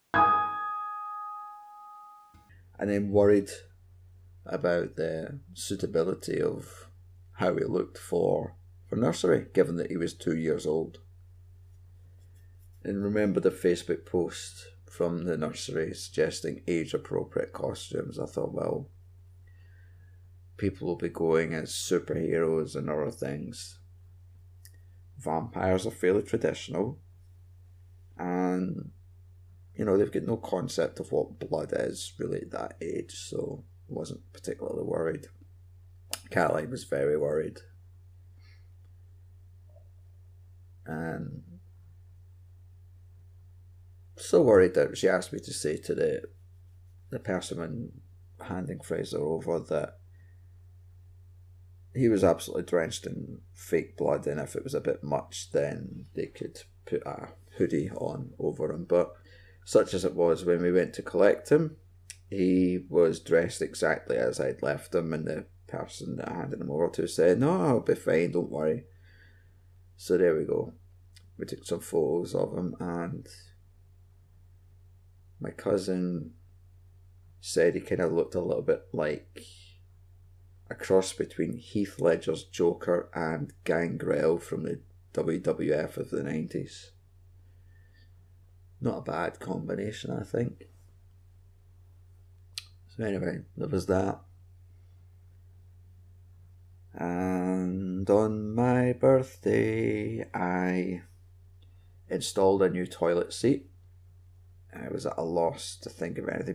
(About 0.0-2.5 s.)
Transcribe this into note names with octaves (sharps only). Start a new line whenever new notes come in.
G#5 D#6 G#6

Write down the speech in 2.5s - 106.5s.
and then worried about the suitability of how he looked for for nursery, given that he was two years old. And remember the Facebook post from the nursery suggesting age appropriate costumes. I thought, well, people will be going as superheroes and other things vampires are fairly traditional, and you know, they've got no concept of what blood is really at that age, so wasn't particularly worried. Caroline was very worried. And so worried that she asked me to say to the the person handing Fraser over that he was absolutely drenched in fake blood, and if it was a bit much, then they could put a hoodie on over him. But such as it was, when we went to collect him, he was dressed exactly as I'd left him, and the person that I handed him over to said, No, I'll be fine, don't worry. So there we go. We took some photos of him, and my cousin said he kind of looked a little bit like a cross between Heath Ledger's Joker and Gangrel from the WWF of the 90s. Not a bad combination, I think. So, anyway, there was that. And on my birthday, I installed a new toilet seat. I was at a loss to think of anything.